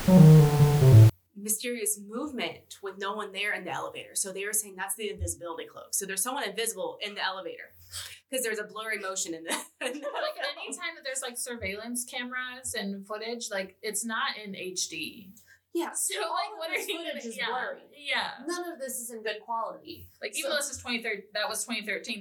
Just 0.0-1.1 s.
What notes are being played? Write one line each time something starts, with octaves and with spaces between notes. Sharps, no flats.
F#3
D#3
D3
D3
C3
A2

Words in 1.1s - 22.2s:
mysterious movement with no one there in the elevator. So they were saying that's the invisibility cloak. So there's someone invisible in the elevator because there's a blurry motion in the. in the like anytime that there's like surveillance cameras and footage, like it's not in HD. Yeah. So all like, of what are this you footage gonna? is Yeah, blurry. yeah. None of this is in good quality. Like even though this is 2013, that was 2013.